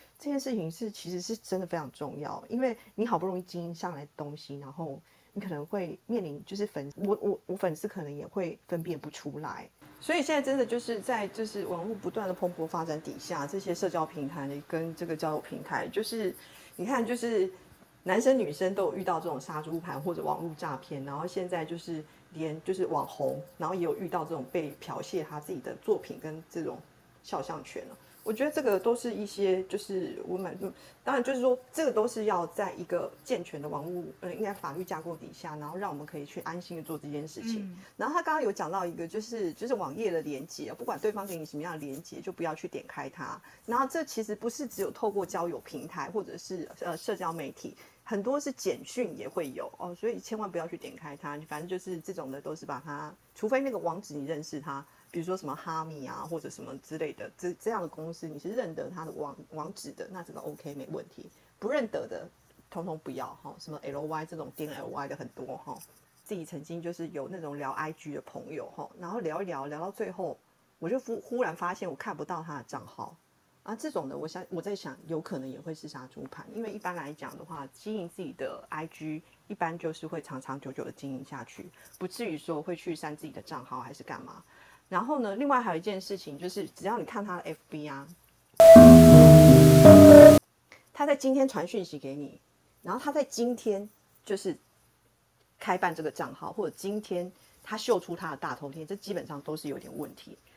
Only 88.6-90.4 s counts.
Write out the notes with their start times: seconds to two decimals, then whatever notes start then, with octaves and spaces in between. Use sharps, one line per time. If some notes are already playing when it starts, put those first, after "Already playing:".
Already playing: E5
88.75 E2
89.11 D#3
89.48 C3
89.84 G2 D#5
90.09 D5
90.21 D#5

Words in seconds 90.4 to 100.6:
他在今天传讯息给你，然后他在今天就是开办这个账号，或者今天他秀出他的大头贴，这基本上都是有点问题。